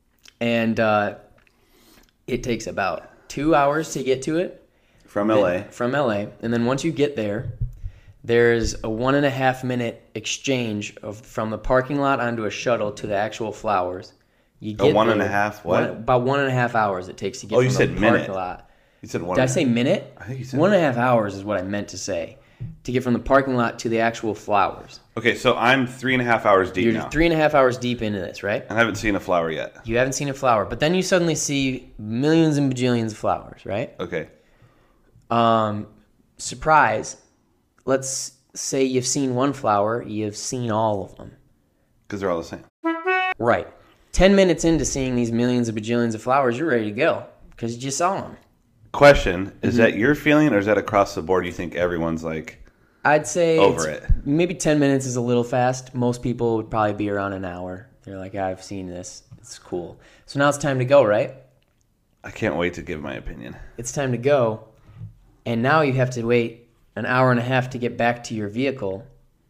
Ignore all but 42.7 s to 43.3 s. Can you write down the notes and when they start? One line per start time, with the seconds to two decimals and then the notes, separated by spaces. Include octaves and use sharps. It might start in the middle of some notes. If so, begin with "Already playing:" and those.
42.84 E4
43.05 F#4